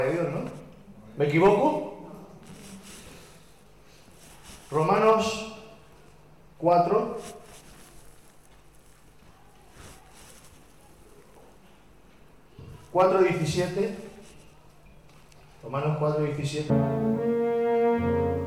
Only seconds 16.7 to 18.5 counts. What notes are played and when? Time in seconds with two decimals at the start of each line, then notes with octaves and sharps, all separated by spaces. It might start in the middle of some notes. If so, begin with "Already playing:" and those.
Already playing: E2 C#3 A3
17.19 A#3
17.96 F2 C#3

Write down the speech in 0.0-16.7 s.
de Dios, ¿no? ¿Me equivoco? Romanos 4. ...4.17... Romanos 4.17